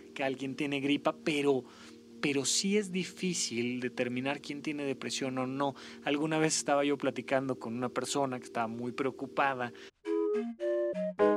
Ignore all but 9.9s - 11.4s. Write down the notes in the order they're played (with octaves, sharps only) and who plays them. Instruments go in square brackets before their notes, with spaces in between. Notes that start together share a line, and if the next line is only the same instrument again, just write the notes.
[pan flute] E4 [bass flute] G#4
[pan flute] A#3
[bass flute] F4 [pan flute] D5
[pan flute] F#3 [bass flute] D#5
[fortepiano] G#3 [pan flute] D#4 [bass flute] B4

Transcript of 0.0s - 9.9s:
que alguien tiene gripa, pero pero sí es difícil determinar quién tiene depresión o no. Alguna vez estaba yo platicando con una persona que estaba muy preocupada